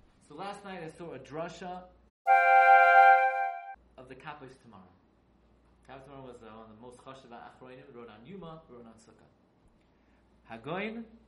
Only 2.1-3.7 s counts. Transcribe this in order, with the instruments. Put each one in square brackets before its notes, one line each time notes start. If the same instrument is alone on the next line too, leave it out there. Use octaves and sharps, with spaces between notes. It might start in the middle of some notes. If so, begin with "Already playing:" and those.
[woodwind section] C5 F5 G5